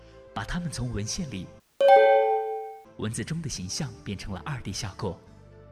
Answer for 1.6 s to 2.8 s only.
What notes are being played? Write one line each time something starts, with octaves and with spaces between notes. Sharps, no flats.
C#5
G5
A4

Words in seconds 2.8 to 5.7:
文字中的形象变成了二 D 效果，